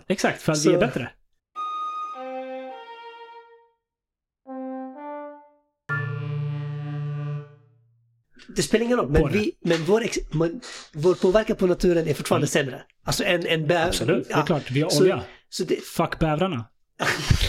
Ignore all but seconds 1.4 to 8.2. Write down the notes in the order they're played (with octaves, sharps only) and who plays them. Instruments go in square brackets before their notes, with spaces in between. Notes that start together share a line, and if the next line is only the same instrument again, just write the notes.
[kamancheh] D#6
C4
A#4
[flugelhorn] C4
D4
[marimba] A#2 F6 A6 [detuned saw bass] D3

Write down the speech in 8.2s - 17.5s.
Det spelar ingen roll. Men, vi, men, vår, ex, vår påverkan på naturen är fortfarande sämre. Alltså en, en bäver. Mm. Absolut, det är klart. Vi har så, olja. Så det, Fuck bävrarna.